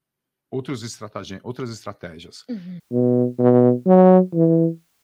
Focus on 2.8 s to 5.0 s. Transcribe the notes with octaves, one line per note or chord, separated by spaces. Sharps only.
B2
B2
F#3
E3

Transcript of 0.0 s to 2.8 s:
outros estrategi outras estratégias, uhum.